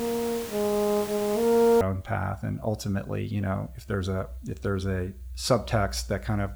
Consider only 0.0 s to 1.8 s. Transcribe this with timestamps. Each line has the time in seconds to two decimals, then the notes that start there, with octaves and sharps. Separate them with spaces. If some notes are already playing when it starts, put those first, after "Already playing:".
Already playing: A#3
0.51 G#3
1.08 G#3
1.37 A#3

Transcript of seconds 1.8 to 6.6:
own path and ultimately you know if there's a if there's a subtext that kind of